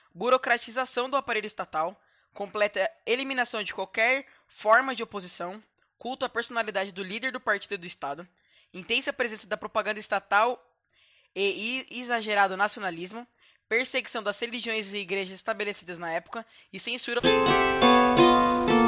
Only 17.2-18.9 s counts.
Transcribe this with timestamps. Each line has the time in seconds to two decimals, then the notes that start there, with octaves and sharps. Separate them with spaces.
17.23 C4 G#4 A4 A5
17.46 G4 E5 F#5
17.81 B3 A4 C#5 F5
18.17 B3 F4 D#5
18.68 A#3 A4